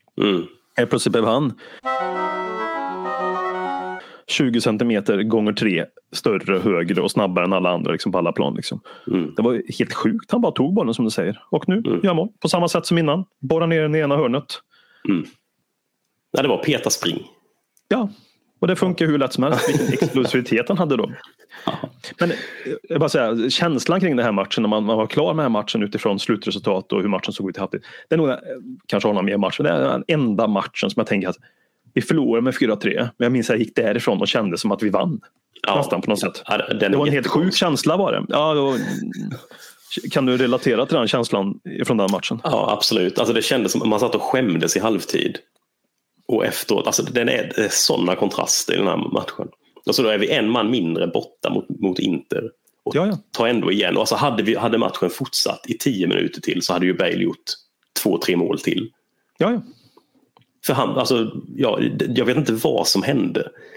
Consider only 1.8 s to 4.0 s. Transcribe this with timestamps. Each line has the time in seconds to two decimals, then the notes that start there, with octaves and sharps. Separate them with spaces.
1.85 C4 E5
1.99 F#3 F#5
2.14 D#4 E5
2.30 F#3
2.45 A3
2.59 E4
2.74 C#4
2.89 F#3
3.04 C4 D#5
3.18 F#3 D#5
3.33 F#4 D#5
3.44 E5
3.49 F#3 F#5
3.64 C#4
3.78 F#3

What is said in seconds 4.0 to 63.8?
20 centimeter gånger tre större, högre och snabbare än alla andra liksom, på alla plan. Liksom. Mm. Det var helt sjukt. Han bara tog bollen som du säger. Och nu mm. gör mål. På samma sätt som innan. Borrar ner den i ena hörnet. Mm. Ja, det var Peta spring. Ja, och det funkar hur lätt som helst. Vilken explosivitet han hade då. Men eh, jag bara säga, känslan kring den här matchen när man, man var klar med den här matchen utifrån slutresultat och hur matchen såg ut i halvtid. Det är nog, eh, kanske har någon mer match, men det är den enda matchen som jag tänker att vi förlorade med 4-3. Men jag minns att jag gick därifrån och kände som att vi vann. Ja. Nästan på något sätt. Ja, det var en helt sjuk känsla var det. Ja, var, kan du relatera till den känslan från den matchen? Ja, absolut. Alltså det kändes som att man satt och skämdes i halvtid. Och efteråt, alltså den är sådana kontraster i den här matchen. Alltså då är vi en man mindre borta mot, mot Inter. Och ja, ja. tar ändå igen. Och alltså hade, vi, hade matchen fortsatt i tio minuter till så hade ju Bale gjort två, tre mål till. Ja, ja. För han, alltså, ja, jag vet inte vad som hände.